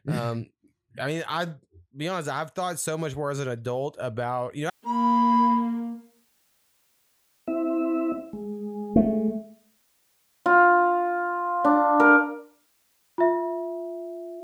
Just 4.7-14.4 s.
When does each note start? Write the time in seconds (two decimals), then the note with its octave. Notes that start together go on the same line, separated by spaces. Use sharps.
4.86 A#3 B5
7.48 C4 E4 E5
8.33 G#3
8.96 A3
10.46 F4
11.64 D4
12.00 A#4
13.18 F4 E5